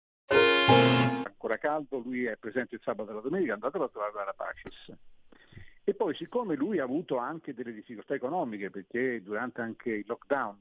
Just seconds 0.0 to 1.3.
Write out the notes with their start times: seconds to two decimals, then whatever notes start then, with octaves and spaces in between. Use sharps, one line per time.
0.31 C#4 F4 G#4 A#4 C#5
0.69 B2 A3 C4 A#4 C5 G#5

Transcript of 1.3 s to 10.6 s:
ancora caldo, lui è presente il sabato e la domenica, andatelo a trovare alla Pacis. E poi siccome lui ha avuto anche delle difficoltà economiche, perché durante anche il lockdown,